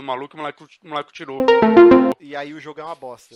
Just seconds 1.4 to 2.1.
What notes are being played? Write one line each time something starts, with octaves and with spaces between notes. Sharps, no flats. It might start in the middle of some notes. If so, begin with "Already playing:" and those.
Already playing: C4
A#4
A3
F4
C4